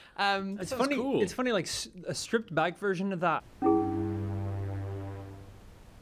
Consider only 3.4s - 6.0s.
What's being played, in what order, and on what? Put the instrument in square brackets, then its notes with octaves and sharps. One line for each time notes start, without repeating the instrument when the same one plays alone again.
[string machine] G2 [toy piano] C#4 E4 G#4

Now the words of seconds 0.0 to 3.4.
um It's funny. cool. It's funny, like a stripped back version of that.